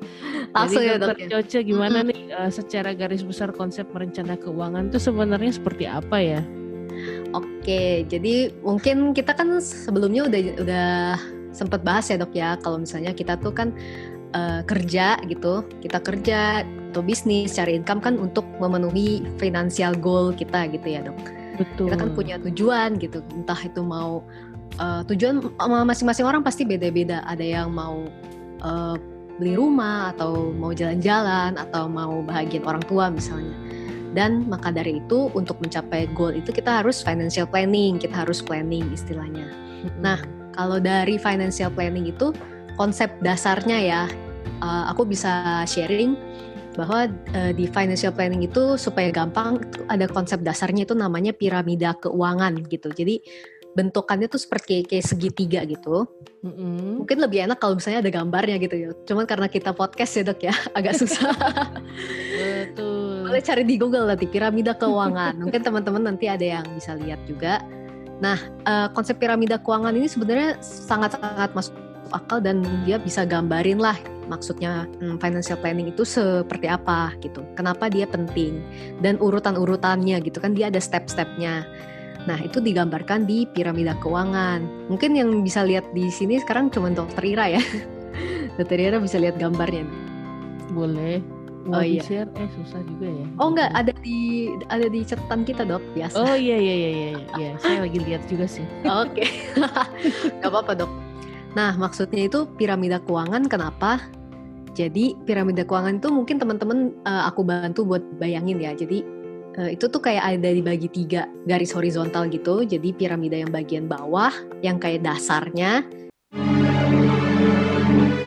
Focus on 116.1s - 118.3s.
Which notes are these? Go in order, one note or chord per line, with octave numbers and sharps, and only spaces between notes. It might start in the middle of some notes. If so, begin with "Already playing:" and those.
F#2 C#3 G#3 D4 G#4
A4
B4